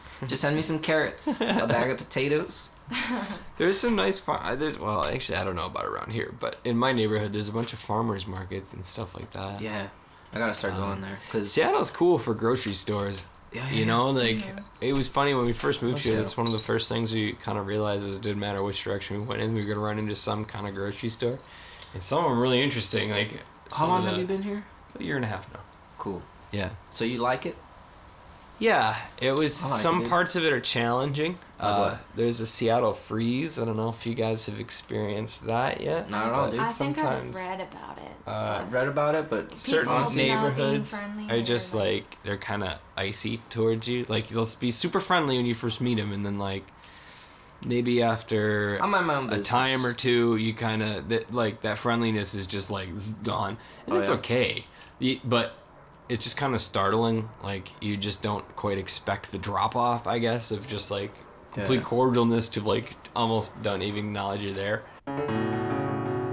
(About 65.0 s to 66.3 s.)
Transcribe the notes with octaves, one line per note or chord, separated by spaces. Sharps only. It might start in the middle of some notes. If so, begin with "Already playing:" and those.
C#3
D3
A2
B2
B2
C#3
A2
B2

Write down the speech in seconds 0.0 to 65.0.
Just send me some carrots, a bag of potatoes. There's some nice farm. There's well, actually, I don't know about around here, but in my neighborhood, there's a bunch of farmers markets and stuff like that. Yeah, I gotta start Um, going there because Seattle's cool for grocery stores. yeah, You know, like Mhm. it was funny when we first moved here. Seattle. That's one of the first things we kind of realized is it didn't matter which direction we went in, we were gonna run into some kind of grocery store, and some of them really interesting. Like How some long of have the- you been here? A year and a half now. Cool. Yeah. So you like it? Yeah, it was. Like some it. parts of it are challenging. Uh. There's a Seattle freeze. I don't know if you guys have experienced that yet. Not at all, but dude. I think I've read about it. uh, I've read about it, but certain neighborhoods friendly are just like- like they're kind of icy towards you. Like they'll be super friendly when you first meet them, and then like maybe after I'm my a time or two, you kind of that like that friendliness is just like gone, and Oh, it's yeah. okay. But it's just kind of startling. Like you just don't quite expect the drop off, I guess, of just like complete Yeah. cordialness to like almost don't even acknowledge you're there.